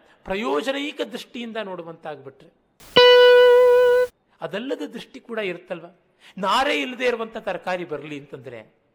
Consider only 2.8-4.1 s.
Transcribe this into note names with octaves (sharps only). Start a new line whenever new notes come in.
B4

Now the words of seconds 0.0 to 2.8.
ಪ್ರಯೋಜನೈಕ ದೃಷ್ಟಿಯಿಂದ ನೋಡುವಂತಾಗ್ಬಿಟ್ರೆ,